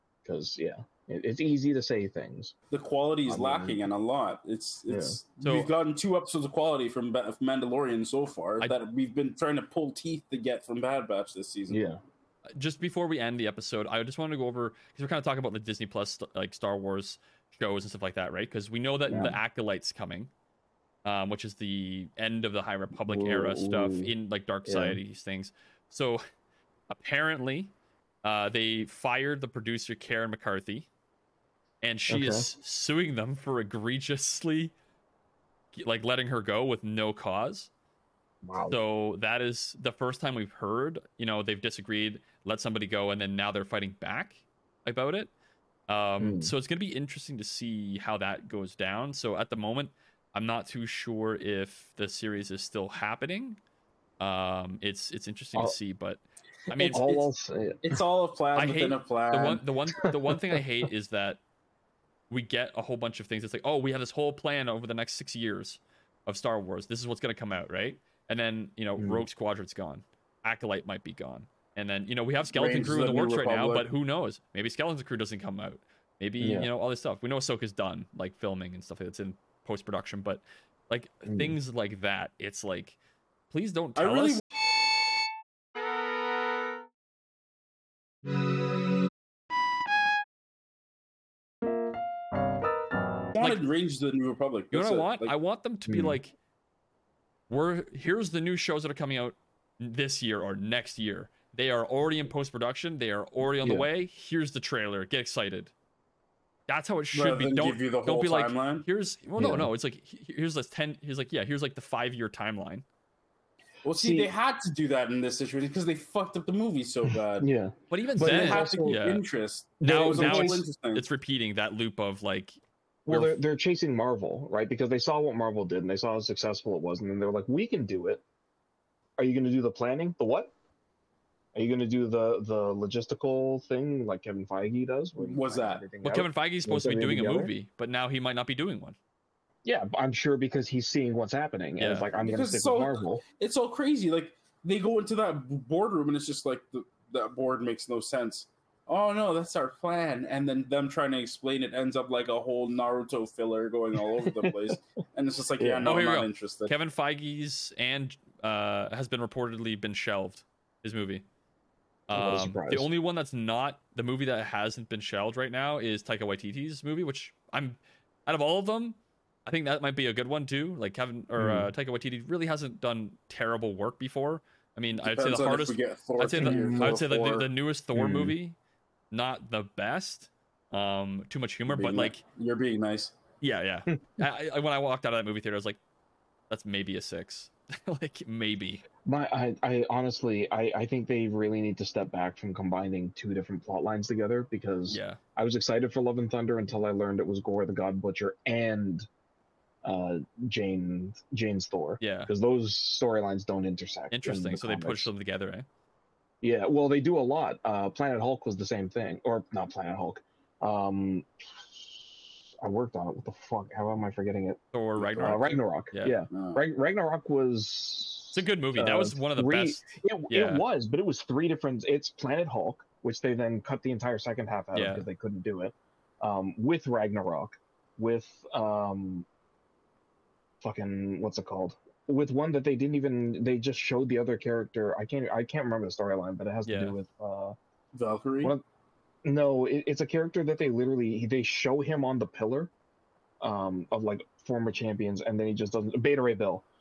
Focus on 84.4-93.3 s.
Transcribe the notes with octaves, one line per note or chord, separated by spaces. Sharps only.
A5 C#7
B3 A4 A#4
C#3 F#3 B4 D#6 E6
B5
G#5
A#3 F4 E5
F5
G1 C2 C#5 F5
A#4 B4 D#5 D#6 E6 A6
A1 F#2 F#3 B3 F6 A6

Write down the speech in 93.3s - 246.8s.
wanted like, Rangers of the New Republic. you know what I want? Like, I want them to be Hmm. like, we're here's the new shows that are coming out this year or next year. They are already in post production. They are already on the way. Here's the trailer. Get excited. That's how it should Rather be. than Don't give you the don't whole be like timeline? here's well no Yeah. no. It's like here's the ten. Here's like yeah. Here's like the five year timeline. well, see, See- they had to do that in this situation because they fucked up the movie so bad. yeah. But even But They then, had also- to get yeah. interest. Now- was now it's- it's repeating that loop of like Well, they're, they're chasing Marvel, right? Because they saw what Marvel did and they saw how successful it was, and then they're like, "We can do it." Are you going to do the planning? The what? Are you going to do the the logistical thing like Kevin Feige does? where you What's that? everything well, out? Kevin Feige is supposed to be everything doing a movie, but now he might not be doing one. Yeah, I'm sure because he's seeing what's happening, and Yeah. it's like I'm going to Because stick so- with Marvel. it's all crazy. Like they go into that boardroom and it's just like the, that board makes no sense. Oh no, that's our plan. And then them trying to explain it ends up like a whole Naruto filler going all over the place. and it's just like, yeah, Yeah. no, Oh, I'm not interested. Kevin Feige's and uh, has been reportedly been shelved. His movie. Um, the only one that's not the movie that hasn't been shelved right now is Taika Waititi's movie, which I'm out of all of them, I think that might be a good one too. Like Kevin or uh, Hmm. Taika Waititi really hasn't done terrible work before. I mean, I'd say the hardest. we get Thor I'd say the, I'd say the, the, newest Thor Hmm. movie, not the best. Um, too much humor, but like, you're being nice. yeah, yeah. I, I, when I walked out of that movie theater, I was like, that's maybe a six. like maybe. My, I, I honestly, I, I think they really need to step back from combining two different plot lines together because Yeah. I was excited for Love and Thunder until I learned it was Gorr the God Butcher and uh, Jane Jane's Thor Yeah. because those storylines don't intersect. in Interesting. the So they push them together, eh? Yeah, well, they do a lot. Uh, Planet Hulk was the same thing, or not Planet Hulk. Um, I worked on it. What the fuck? How am I forgetting it? Thor Uh, Ragnarok. Ragnarok. Yeah. Yeah, No. Ragnarok was. It's a good movie. That uh, was one of the three- best. It, Yeah. it was, but it was three different. It's Planet Hulk, which they then cut the entire second half out Yeah. of because they couldn't do it. Um, with Ragnarok, with um, fucking what's it called? With one that they didn't even. They just showed the other character. I can't. I can't remember the storyline, but it has to Yeah. do with. Uh, Valkyrie. What- no, it, it's a character that they literally they show him on the pillar, um, of like former champions, and then he just doesn't Beta Ray Bill,